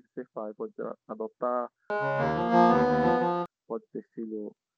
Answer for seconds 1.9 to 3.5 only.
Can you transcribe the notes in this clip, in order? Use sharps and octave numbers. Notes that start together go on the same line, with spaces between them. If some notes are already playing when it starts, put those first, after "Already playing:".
Already playing: G#3
C#3
D#2 A#3
F3
F3
D#2 B3
D#2
F3
F3